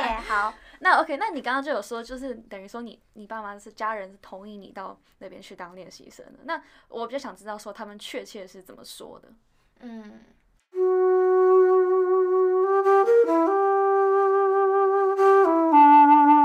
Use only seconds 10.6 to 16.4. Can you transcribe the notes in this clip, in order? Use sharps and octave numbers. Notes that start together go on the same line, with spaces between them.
F#4
G4
G4
A#4
E4
G4
G4
E4
D4